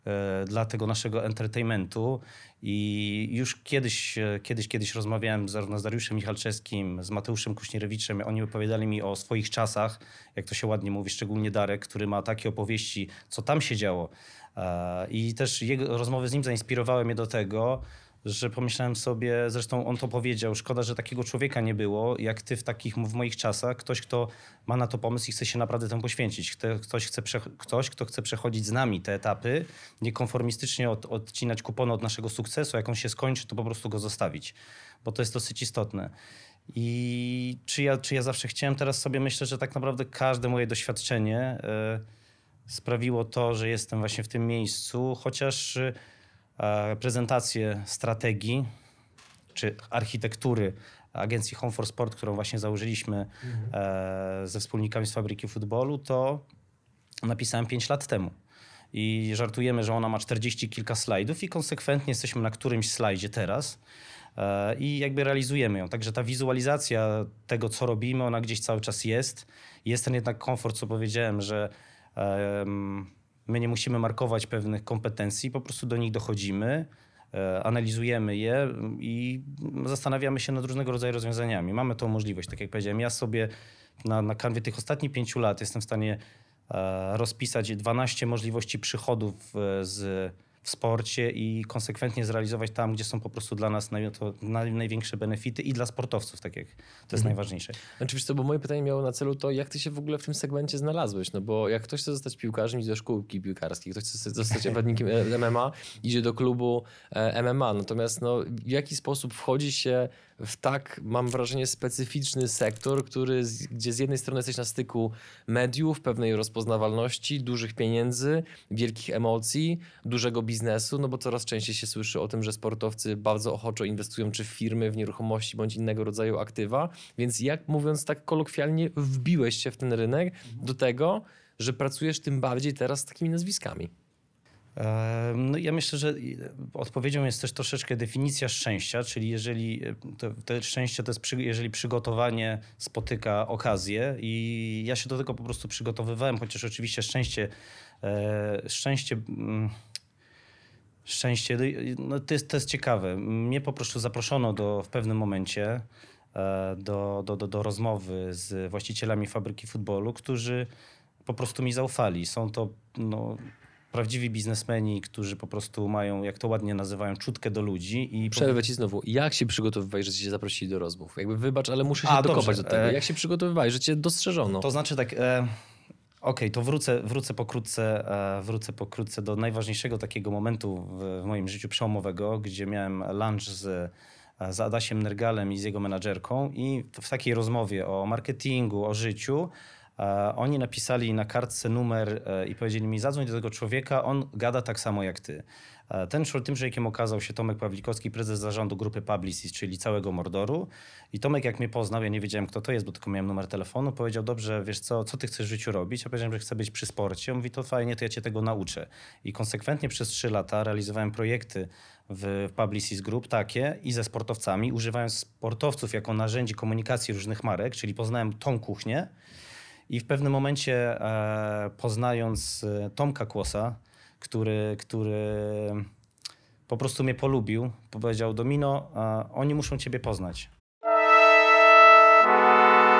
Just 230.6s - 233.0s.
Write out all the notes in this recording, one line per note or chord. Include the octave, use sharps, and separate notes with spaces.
D#4 A4 E5
G#3 B3 F#4 A4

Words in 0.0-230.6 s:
dla tego naszego entertainmentu. I już kiedyś, e, kiedyś, kiedyś rozmawiałem zarówno z Dariuszem Michalczewskim, z Mateuszem Kuśnierewiczem. Oni opowiadali mi o swoich czasach, jak to się ładnie mówi, szczególnie Darek, który ma takie opowieści, co tam się działo. E, I też jego rozmowy z nim zainspirowały mnie do tego, że pomyślałem sobie, zresztą on to powiedział, szkoda, że takiego człowieka nie było, jak ty w takich, w moich czasach, ktoś, kto ma na to pomysł i chce się naprawdę temu poświęcić. Ktoś, chce ktoś kto chce przechodzić z nami te etapy, niekonformistycznie od, odcinać kupony od naszego sukcesu, jak on się skończy, to po prostu go zostawić, bo to jest dosyć istotne. I czy ja, czy ja zawsze chciałem, teraz sobie myślę, że tak naprawdę każde moje doświadczenie y, sprawiło to, że jestem właśnie w tym miejscu, chociaż... E, prezentację strategii czy architektury agencji Home for Sport, którą właśnie założyliśmy mhm. ze wspólnikami z fabryki futbolu, to napisałem 5 lat temu. I żartujemy, że ona ma 40 kilka slajdów i konsekwentnie jesteśmy na którymś slajdzie teraz e, i jakby realizujemy ją. Także ta wizualizacja tego, co robimy, ona gdzieś cały czas jest. Jest ten jednak komfort, co powiedziałem, że My nie musimy markować pewnych kompetencji, po prostu do nich dochodzimy, e, analizujemy je i zastanawiamy się nad różnego rodzaju rozwiązaniami. Mamy tą możliwość, tak jak powiedziałem. Ja sobie na, na kanwie tych ostatnich pięciu lat jestem w stanie e, rozpisać 12 możliwości przychodów e, z w sporcie i konsekwentnie zrealizować tam, gdzie są po prostu dla nas naj, naj, największe benefity i dla sportowców, tak jak to jest mhm. najważniejsze. Oczywiście, bo moje pytanie miało na celu to, jak ty się w ogóle w tym segmencie znalazłeś, no bo jak ktoś chce zostać piłkarzem, idzie do szkółki piłkarskiej, ktoś chce zostać zawodnikiem MMA, idzie do klubu e, MMA, natomiast no, w jaki sposób wchodzi się w tak, mam wrażenie, specyficzny sektor, który, gdzie z jednej strony jesteś na styku mediów, pewnej rozpoznawalności, dużych pieniędzy, wielkich emocji, dużego biznesu, no bo coraz częściej się słyszy o tym, że sportowcy bardzo ochoczo inwestują czy w firmy, w nieruchomości bądź innego rodzaju aktywa, więc jak mówiąc tak kolokwialnie, wbiłeś się w ten rynek do tego, że pracujesz tym bardziej teraz z takimi nazwiskami. No ja myślę, że odpowiedzią jest też troszeczkę definicja szczęścia, czyli jeżeli to, to szczęście to jest, przy, jeżeli przygotowanie spotyka okazję i ja się do tego po prostu przygotowywałem, chociaż oczywiście szczęście, e, szczęście mm, szczęście, no to, jest, to jest ciekawe. Mnie po prostu zaproszono do, w pewnym momencie e, do, do, do, do rozmowy z właścicielami fabryki futbolu, którzy po prostu mi zaufali. Są to no, prawdziwi biznesmeni, którzy po prostu mają, jak to ładnie nazywają, czutkę do ludzi. I Przerwę ci znowu. Jak się przygotowywałeś, że cię zaprosili do rozmów? Jakby wybacz, ale muszę się A, dokopać dobrze. do tego. E, jak się przygotowywałeś, że cię dostrzeżono? To znaczy tak... E... Okej, okay, to wrócę, wrócę, pokrótce, e, wrócę pokrótce do najważniejszego takiego momentu w, moim życiu przełomowego, gdzie miałem lunch z, z Adasiem Nergalem i z jego menadżerką i w takiej rozmowie o marketingu, o życiu oni napisali na kartce numer e, i powiedzieli mi, zadzwoń do tego człowieka, on gada tak samo jak ty. Ten, tym człowiekiem okazał się Tomek Pawlikowski, prezes zarządu grupy Publicis, czyli całego Mordoru. I Tomek jak mnie poznał, ja nie wiedziałem kto to jest, bo tylko miałem numer telefonu, powiedział, dobrze, wiesz co, co ty chcesz w życiu robić? Ja powiedziałem, że chcę być przy sporcie. On mówi, to fajnie, to ja cię tego nauczę. I konsekwentnie przez trzy lata realizowałem projekty w Publicis Group takie i ze sportowcami, używając sportowców jako narzędzi komunikacji różnych marek, czyli poznałem tą kuchnię, i w pewnym momencie e, poznając e, Tomka Kłosa, który, który po prostu mnie polubił, powiedział Domino, e, oni muszą ciebie poznać.